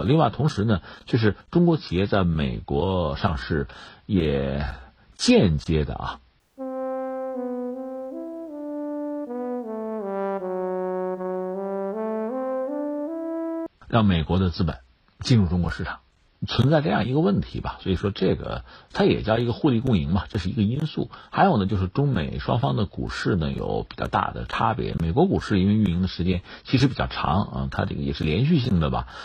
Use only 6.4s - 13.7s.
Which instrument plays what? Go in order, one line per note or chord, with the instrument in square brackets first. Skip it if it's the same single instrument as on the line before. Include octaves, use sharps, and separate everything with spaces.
[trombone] C4
B3
C4
E4
D4
B3
A3
G3
F#3
F#3
G3
A3
C4
D4
E4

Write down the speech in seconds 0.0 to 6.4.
另外，同时呢，就是中国企业在美国上市，也间接的啊，